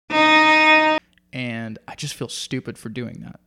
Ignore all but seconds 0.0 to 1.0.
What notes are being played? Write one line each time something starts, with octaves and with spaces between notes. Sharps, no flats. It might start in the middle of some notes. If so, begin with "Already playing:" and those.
D#4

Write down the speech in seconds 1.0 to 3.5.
And I just feel stupid for doing that.